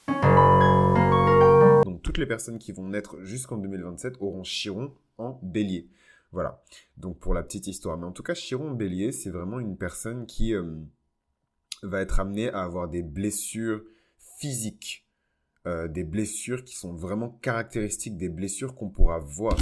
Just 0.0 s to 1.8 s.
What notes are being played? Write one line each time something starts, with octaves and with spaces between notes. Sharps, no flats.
C#4
F#1
B5
G#6
A#3
C#6
A#4
G5
G3